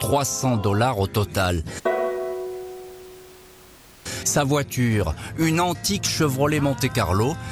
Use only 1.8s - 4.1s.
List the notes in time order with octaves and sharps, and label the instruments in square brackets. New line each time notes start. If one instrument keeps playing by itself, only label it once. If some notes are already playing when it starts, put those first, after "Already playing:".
[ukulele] F#4 B4 E5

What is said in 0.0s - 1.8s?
300 dollars au total.